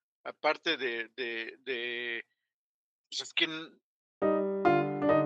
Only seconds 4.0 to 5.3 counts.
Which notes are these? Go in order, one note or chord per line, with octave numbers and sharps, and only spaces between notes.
G3 D#4
D3 F4
D4
D3 D#4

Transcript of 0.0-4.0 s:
aparte de, de, de pues es que,